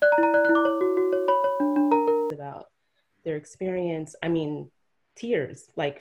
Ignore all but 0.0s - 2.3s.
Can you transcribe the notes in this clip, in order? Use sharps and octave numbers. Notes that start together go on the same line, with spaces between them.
D5 F#6
A#5
E4
A#5
D5 F#6
F#6
E4
D6
C#5
F#4
F#4
C#5
C#5 B5
C#5
D4
D4
A#4 A#5
A#4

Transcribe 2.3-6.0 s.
about their experience. I mean, tears, like